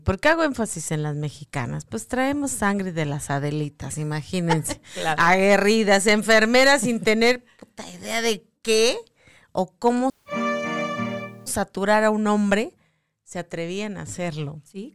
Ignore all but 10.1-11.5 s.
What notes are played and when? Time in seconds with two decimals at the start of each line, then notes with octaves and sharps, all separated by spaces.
10.31 D#3 G3 A#3 D5
10.63 D#3 F#3 A#3
10.96 A#2 G3 A#3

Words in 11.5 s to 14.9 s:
saturar a un hombre se atrevían a hacerlo. Sí,